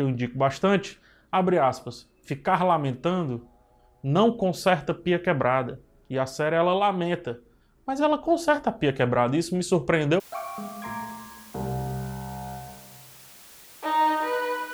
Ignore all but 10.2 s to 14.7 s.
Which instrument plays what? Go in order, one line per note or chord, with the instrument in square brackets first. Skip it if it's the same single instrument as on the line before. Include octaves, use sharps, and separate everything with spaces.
[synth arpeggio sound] E5 F5 G5 C#6 D6
G#3
A#1 A3 A#5 C6 D6 G#6
[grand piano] C2
[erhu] D#4
B4